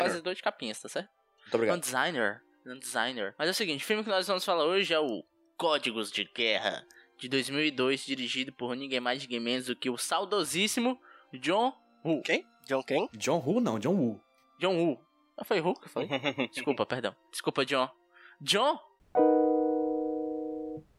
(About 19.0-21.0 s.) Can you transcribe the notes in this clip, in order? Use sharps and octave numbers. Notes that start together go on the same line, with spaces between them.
D#4 A#4 B4 D#5 F#5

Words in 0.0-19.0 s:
fazedor de capinhas, tá certo? Muito É um obrigado. designer. Um designer. Mas é o seguinte, o filme que nós vamos falar hoje é o Códigos de Guerra, de 2002, dirigido por ninguém mais, ninguém menos do que o saudosíssimo John Woo. Quem? John Ken? John Woo não, John Woo. John Woo. Ah, foi Woo que eu falei? Desculpa, perdão. Desculpa, John. John,